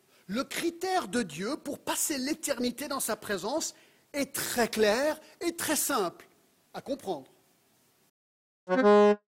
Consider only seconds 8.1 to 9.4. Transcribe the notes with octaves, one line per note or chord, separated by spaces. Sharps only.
F#3
C4
G#3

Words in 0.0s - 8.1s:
Le critère de Dieu pour passer l'éternité dans sa présence est très clair et très simple à comprendre.